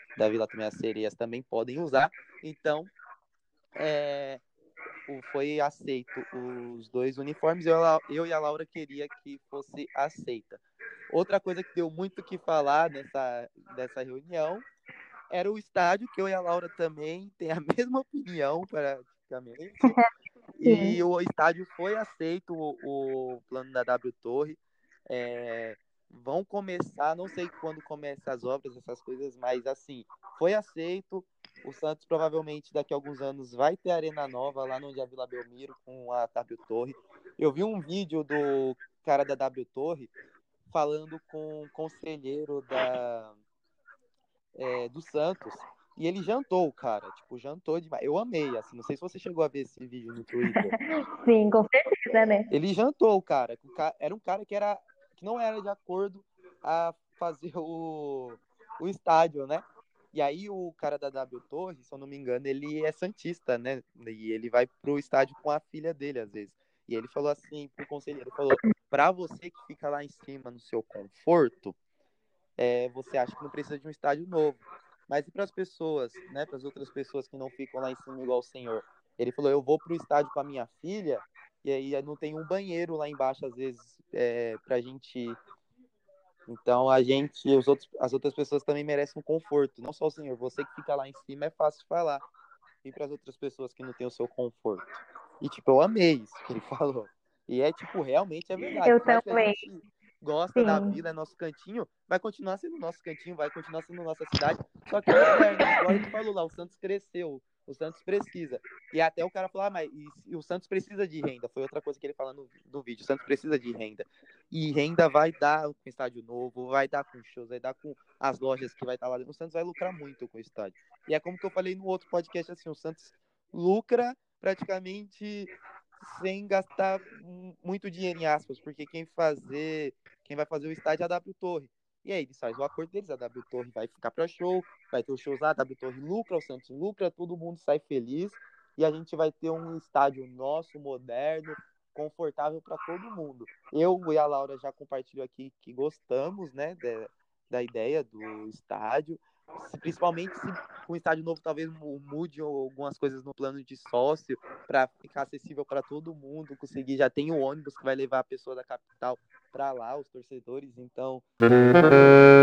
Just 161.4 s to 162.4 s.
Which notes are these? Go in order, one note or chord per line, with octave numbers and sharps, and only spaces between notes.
A#2
B2
F3
D#3
C#3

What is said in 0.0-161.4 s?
da Vila também, as sereias, também podem usar. Então, é, foi aceito os dois uniformes. Eu, eu e a Laura queria que fosse aceita. Outra coisa que deu muito que falar nessa, nessa reunião era o estádio, que eu e a Laura também tem a mesma opinião, praticamente. E o estádio foi aceito, o, o plano da W Torre. É, vão começar, não sei quando começam as obras, essas coisas, mas assim, foi aceito. O Santos provavelmente daqui a alguns anos vai ter arena nova lá onde a Vila Belmiro com a W Torre. Eu vi um vídeo do cara da W Torre falando com o conselheiro da é, do Santos e ele jantou, cara, tipo, jantou demais. Eu amei, assim, não sei se você chegou a ver esse vídeo no Twitter. Sim, com certeza, né? Ele jantou, cara. Era um cara que era que não era de acordo a fazer o, o estádio, né? E aí o cara da W Torre, se eu não me engano, ele é santista, né? E ele vai pro estádio com a filha dele às vezes. E ele falou assim pro conselheiro, falou: "Para você que fica lá em cima no seu conforto, é, você acha que não precisa de um estádio novo. Mas e para as pessoas, né? Para as outras pessoas que não ficam lá em cima igual o senhor? Ele falou: eu vou pro estádio com a minha filha e aí não tem um banheiro lá embaixo às vezes é, para gente ir. Então a gente, os outros, as outras pessoas também merecem um conforto. Não só o senhor, você que fica lá em cima é fácil falar. E para as outras pessoas que não têm o seu conforto. E tipo, eu amei isso que ele falou. E é tipo, realmente é verdade. Eu a também. gente gosta da Sim. vida, é nosso cantinho, vai continuar sendo nosso cantinho, vai continuar sendo nossa cidade. Só que moderno, igual ele falou lá, o Santos cresceu, o Santos precisa. E até o cara falou, ah, mas e, o Santos precisa de renda. Foi outra coisa que ele fala no, no vídeo, o Santos precisa de renda. E renda vai dar com estádio novo, vai dar com shows, vai dar com as lojas que vai estar lá dentro. O Santos vai lucrar muito com o estádio. E é como que eu falei no outro podcast, assim, o Santos lucra praticamente sem gastar mu- muito dinheiro em aspas, porque quem fazer, quem vai fazer o estádio é a W Torre. E aí eles fazem o acordo deles, a W Torre vai ficar para show, vai ter os shows lá, a W Torre lucra, o Santos lucra, todo mundo sai feliz e a gente vai ter um estádio nosso, moderno, confortável para todo mundo. Eu e a Laura já compartilhou aqui que gostamos, né, da, ideia do estádio, principalmente se com o estádio novo talvez mu- mude algumas coisas no plano de sócio para ficar acessível para todo mundo, conseguir já tem o ônibus que vai levar a pessoa da capital para lá, os torcedores, então,